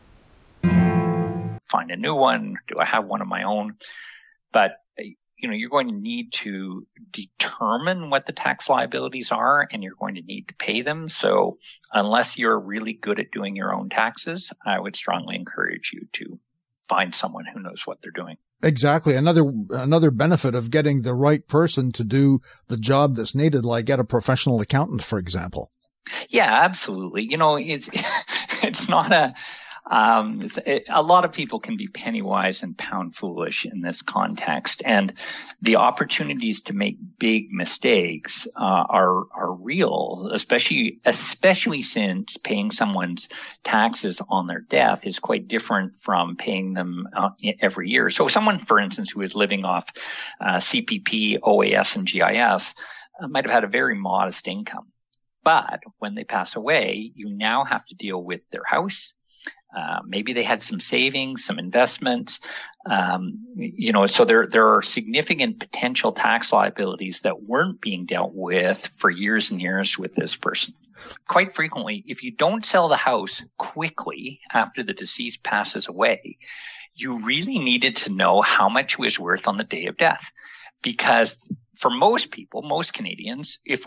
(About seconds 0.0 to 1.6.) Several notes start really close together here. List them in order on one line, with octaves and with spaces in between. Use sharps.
F3 E3 A#3 A3 A2